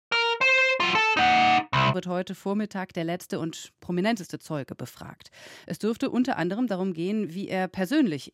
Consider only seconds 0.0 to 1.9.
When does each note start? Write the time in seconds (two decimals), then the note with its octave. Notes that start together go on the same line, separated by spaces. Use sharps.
0.12 A#4
0.41 C5
0.80 F#3 F4
0.95 A4
1.17 D#4 F#5
1.73 C2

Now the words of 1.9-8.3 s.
wird heute Vormittag der letzte und prominenteste Zeuge befragt. Es dürfte unter anderem darum gehen, wie er persönlich